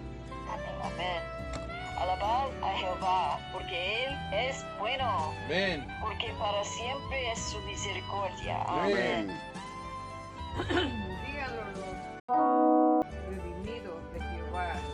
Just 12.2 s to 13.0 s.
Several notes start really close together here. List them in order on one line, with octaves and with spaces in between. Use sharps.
B3 D#4 C#4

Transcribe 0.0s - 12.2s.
Amén. Alabad a Jehová, porque Él es bueno, Amén. porque para siempre es su misericordia. Amén. Díganlo los